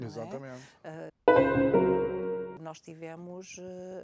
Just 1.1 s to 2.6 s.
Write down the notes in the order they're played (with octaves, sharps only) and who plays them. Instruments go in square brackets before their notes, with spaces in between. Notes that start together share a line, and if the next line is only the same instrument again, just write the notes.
[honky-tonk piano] B4
C#2 C5
C#2
F#3 A#4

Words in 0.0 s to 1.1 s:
É? Exatamente. É?